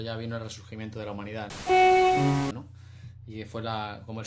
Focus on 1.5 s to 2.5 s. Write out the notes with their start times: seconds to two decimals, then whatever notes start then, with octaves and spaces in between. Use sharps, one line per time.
1.69 F#4
2.15 C#3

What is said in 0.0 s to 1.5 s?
ya vino el resurgimiento de la humanidad,